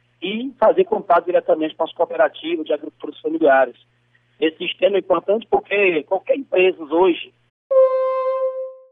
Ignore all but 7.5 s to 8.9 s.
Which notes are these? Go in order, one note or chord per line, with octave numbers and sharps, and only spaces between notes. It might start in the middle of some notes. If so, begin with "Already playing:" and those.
C5